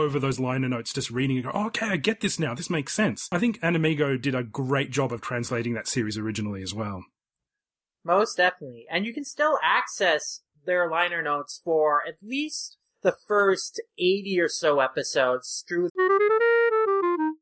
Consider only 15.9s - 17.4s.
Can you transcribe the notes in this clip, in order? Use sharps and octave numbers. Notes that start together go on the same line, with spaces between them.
F#4
G4
G#4
A4
A#4
A4
G4
F4
D#4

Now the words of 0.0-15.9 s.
over those liner notes just reading and go, oh, okay, I get this now. This makes sense. I think AnimEigo did a great job of translating that series originally as well. Most definitely. And you can still access their liner notes for at least the first 80 or so episodes through